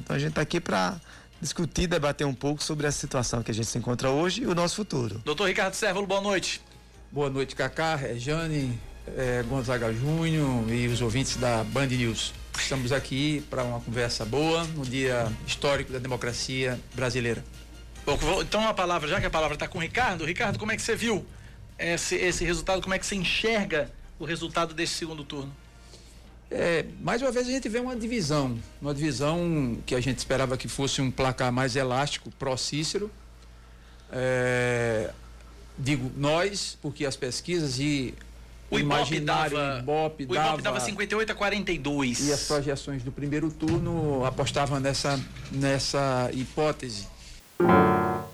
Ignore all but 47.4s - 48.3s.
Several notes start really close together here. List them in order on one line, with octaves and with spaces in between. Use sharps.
F3 A2 F#2 D3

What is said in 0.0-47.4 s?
Então a gente está aqui para discutir, debater um pouco sobre a situação que a gente se encontra hoje e o nosso futuro. Doutor Ricardo Sérvulo, boa noite. Boa noite, Cacá, Rejane, é, Gonzaga Júnior e os ouvintes da Band News. Estamos aqui para uma conversa boa no dia histórico da democracia brasileira. Bom, então a palavra, já que a palavra está com o Ricardo, Ricardo, como é que você viu esse, esse resultado? Como é que você enxerga o resultado desse segundo turno? É, mais uma vez a gente vê uma divisão, uma divisão que a gente esperava que fosse um placar mais elástico, pró-Cícero. É, digo nós, porque as pesquisas e o Ibope dava, Ibope o Ibope dava 58 a 42. E as projeções do primeiro turno apostavam nessa, nessa hipótese.